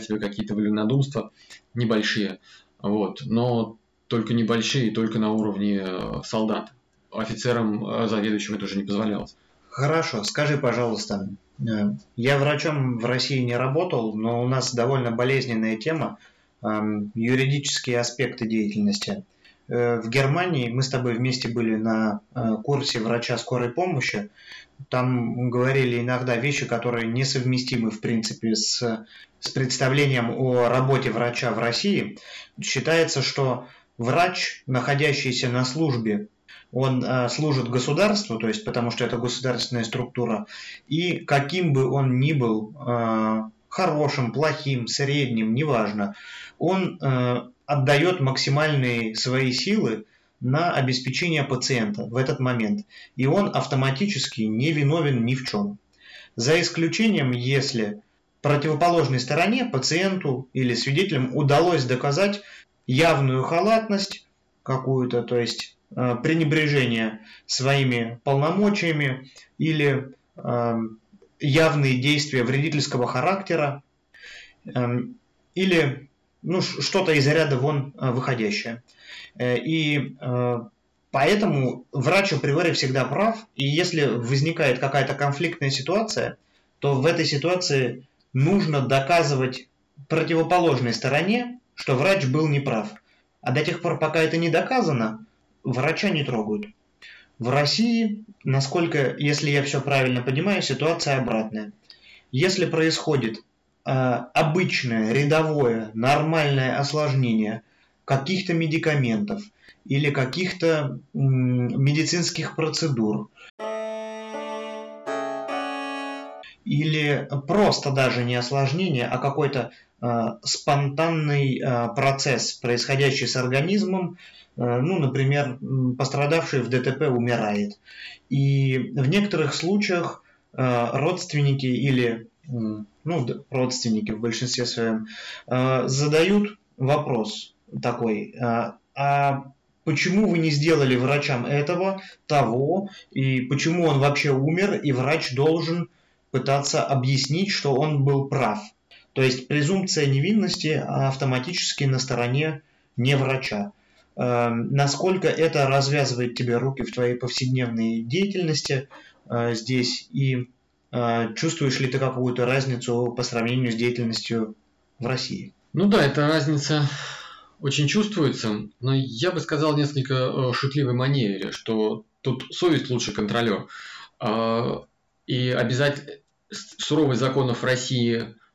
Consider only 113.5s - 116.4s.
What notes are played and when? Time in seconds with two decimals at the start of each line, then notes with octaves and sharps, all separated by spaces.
113.60 A3 D#5 E5
114.34 D4
115.07 C#3 A3 D#5 G5
115.48 C#4 D5 D#5 F#5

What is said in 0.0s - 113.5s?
себе какие-то вольнодумства небольшие. Вот. Но только небольшие, только на уровне э, солдат. Офицерам, э, заведующим это уже не позволялось. Хорошо, скажи, пожалуйста, э, я врачом в России не работал, но у нас довольно болезненная тема юридические аспекты деятельности. Э, в Германии мы с тобой вместе были на э, курсе врача скорой помощи. Там говорили иногда вещи, которые несовместимы в принципе с, с представлением о работе врача в России. Считается, что врач, находящийся на службе, он э, служит государству, то есть потому что это государственная структура, и каким бы он ни был хорошим, плохим, средним, неважно, он отдает максимальные свои силы на обеспечение пациента в этот момент. И он автоматически не виновен ни в чем. За исключением, если противоположной стороне, пациенту или свидетелям удалось доказать явную халатность какую-то, то есть э, пренебрежение своими полномочиями или э, явные действия вредительского характера эм, или ну, что-то из ряда вон э, выходящее. Э, и э, поэтому врач априори всегда прав, и если возникает какая-то конфликтная ситуация, то в этой ситуации нужно доказывать противоположной стороне, что врач был неправ. А до тех пор, пока это не доказано, врача не трогают. В России, насколько, если я все правильно понимаю, ситуация обратная. Если происходит обычное, рядовое, нормальное осложнение каких-то медикаментов или каких-то медицинских процедур,